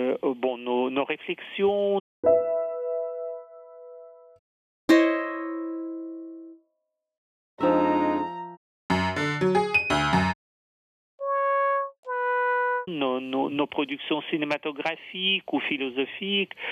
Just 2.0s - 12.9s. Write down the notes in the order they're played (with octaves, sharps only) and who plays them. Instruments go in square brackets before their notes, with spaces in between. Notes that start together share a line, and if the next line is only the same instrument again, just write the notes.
[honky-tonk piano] B4 E5
[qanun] E4 C5 C#5 D#5
[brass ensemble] F2 G#3 D#4 [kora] F3 E5 [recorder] D4 [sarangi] A#5
[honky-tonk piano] F#2
D3
F#3
G#4
D#7
D2
F#2
[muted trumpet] C#5
B4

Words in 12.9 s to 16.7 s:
nos, productions cinématographiques ou philosophiques,